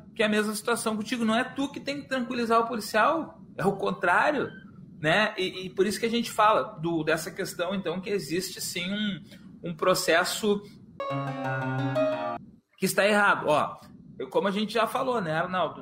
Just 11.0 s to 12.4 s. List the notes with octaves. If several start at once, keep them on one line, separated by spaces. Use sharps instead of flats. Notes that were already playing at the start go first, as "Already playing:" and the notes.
Already playing: C#5
C#3
C4
C3
C3
C#4
C#4 D#5
A#2